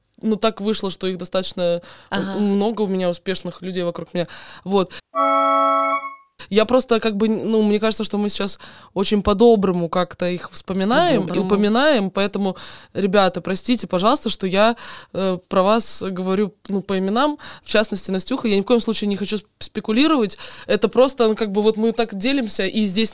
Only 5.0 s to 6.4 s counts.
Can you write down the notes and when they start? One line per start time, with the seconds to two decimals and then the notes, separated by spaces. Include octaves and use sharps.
5.16 C#4 E5 C#6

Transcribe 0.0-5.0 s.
ну, так вышло, что их достаточно Ага. много у меня успешных людей вокруг меня. Вот.